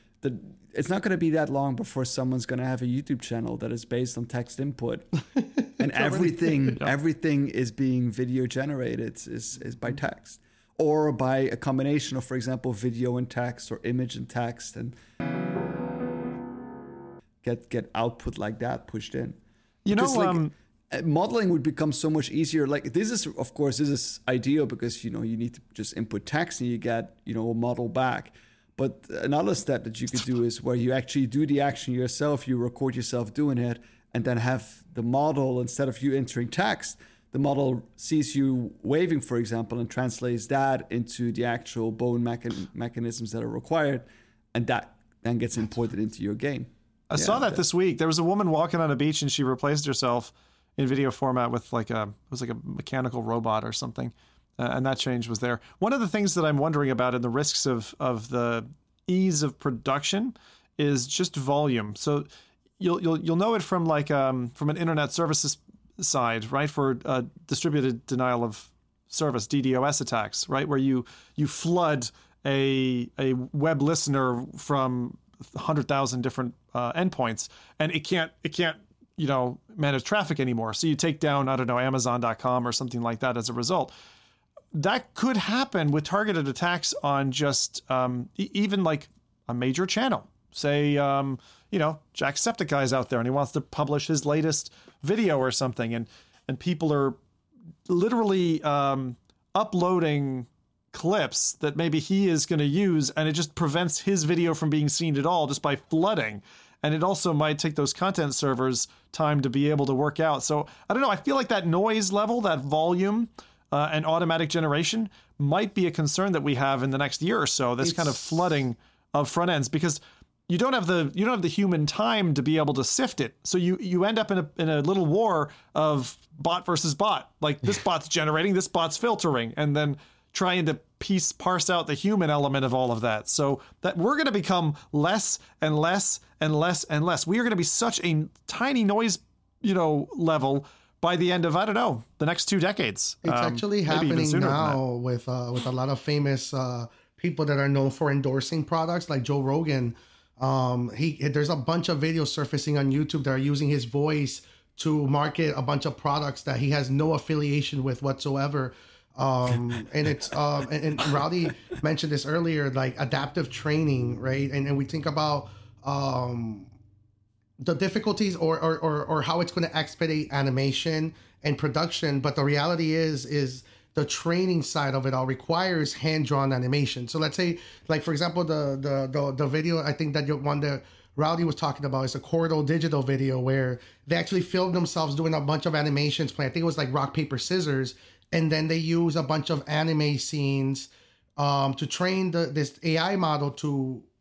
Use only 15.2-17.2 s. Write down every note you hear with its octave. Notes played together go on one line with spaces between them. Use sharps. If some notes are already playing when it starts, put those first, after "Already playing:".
Already playing: C#3 E3 B3
F#3
C#2
B3
B3
B3